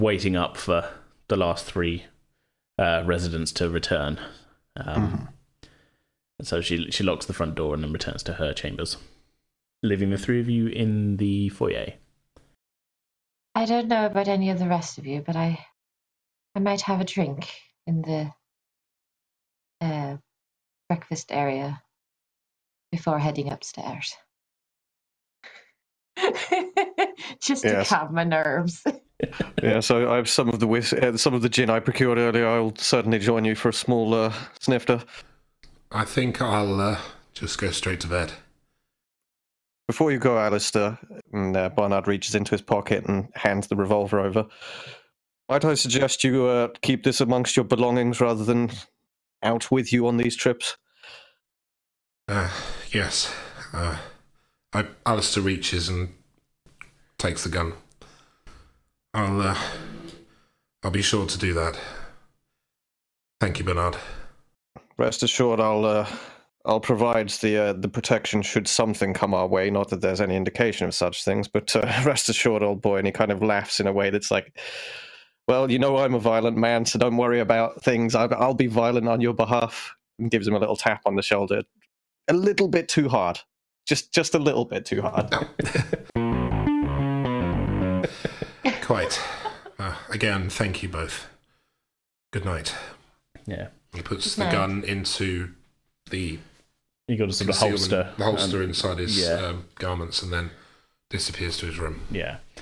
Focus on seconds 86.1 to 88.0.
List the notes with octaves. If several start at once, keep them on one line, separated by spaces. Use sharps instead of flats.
A#2
B1
G#1
D4
C#2
C#3
B2
F2
F#1
G1
F#2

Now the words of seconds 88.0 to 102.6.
Quite. Uh, again, thank you both. Good night. Yeah, He puts Good the night. gun into the you got a sort of holster. the holster and- inside his yeah. um, garments, and then disappears to his room. Yeah.